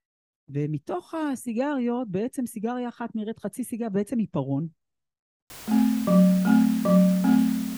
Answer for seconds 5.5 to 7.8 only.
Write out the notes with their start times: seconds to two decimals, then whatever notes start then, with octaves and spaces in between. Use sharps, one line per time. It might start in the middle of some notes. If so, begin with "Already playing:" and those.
5.68 A3 C4
6.07 F#3
6.45 A3 C4
6.85 F#3
7.24 A3 C4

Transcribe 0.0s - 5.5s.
ומתוך הסיגריות, בעצם סיגריה אחת נראית חצי סיגריה, בעצם עיפרון.